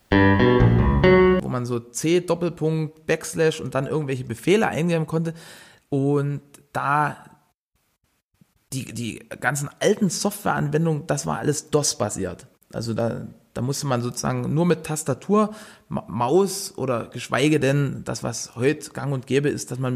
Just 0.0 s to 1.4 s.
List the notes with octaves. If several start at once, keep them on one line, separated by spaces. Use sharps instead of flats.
G2
B2
A#1
C#2
F#3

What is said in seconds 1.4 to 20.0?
wo man so C, Doppelpunkt, Backslash und dann irgendwelche Befehle eingeben konnte. Und da die, die ganzen alten Softwareanwendungen, das war alles DOS-basiert. Also da, da musste man sozusagen nur mit Tastatur, Maus oder geschweige denn das, was heute gang und gäbe ist, dass man